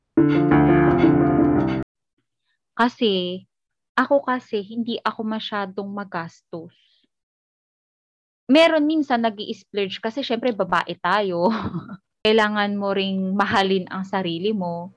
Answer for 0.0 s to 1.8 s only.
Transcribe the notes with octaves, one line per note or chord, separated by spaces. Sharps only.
D3
F3
D2
F3
F1
D3
F3
D3
C2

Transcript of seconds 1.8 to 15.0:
Kasi, ako kasi, hindi ako masyadong magastos. Meron minsan nag splurge kasi syempre babae tayo. Kailangan mo ring mahalin ang sarili mo.